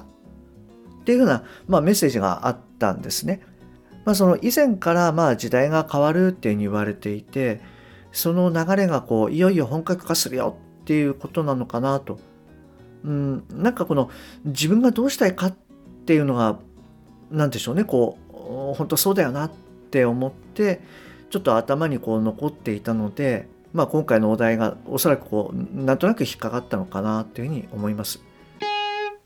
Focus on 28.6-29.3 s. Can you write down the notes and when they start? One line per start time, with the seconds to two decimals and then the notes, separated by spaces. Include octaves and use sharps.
28.62 G#4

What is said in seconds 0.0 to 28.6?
っていうような、まあ、メッセージがあったんですね。まあ、その以前からまあ時代が変わるっていうふうに言われていてその流れがこういよいよ本格化するよっていうことなのかなとうん、なんかこの自分がどうしたいかっていうのが何でしょうねこう本当そうだよなって思ってちょっと頭にこう残っていたので、まあ、今回のお題がおそらくこうなんとなく引っかかったのかなというふうに思います。